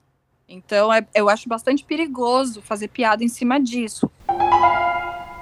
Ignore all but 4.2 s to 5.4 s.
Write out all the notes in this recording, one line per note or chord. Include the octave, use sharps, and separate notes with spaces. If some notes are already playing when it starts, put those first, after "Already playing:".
G5
G#5
B5
F5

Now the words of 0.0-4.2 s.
Então, é, eu acho bastante perigoso fazer piada em cima disso.